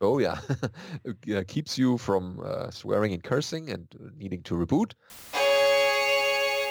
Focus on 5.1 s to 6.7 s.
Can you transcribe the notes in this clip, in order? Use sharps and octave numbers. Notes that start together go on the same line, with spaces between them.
G#4 C#5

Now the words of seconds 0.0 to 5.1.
Oh yeah, it keeps you from uh, swearing and cursing and needing to reboot.